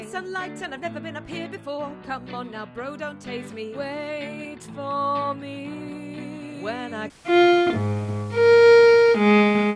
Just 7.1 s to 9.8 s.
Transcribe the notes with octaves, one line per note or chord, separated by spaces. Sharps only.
F4
G#2
A#4
G#3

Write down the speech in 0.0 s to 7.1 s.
in sunlight and I've never been up here before. Come on now, bro, don't tase me. Wait for me when I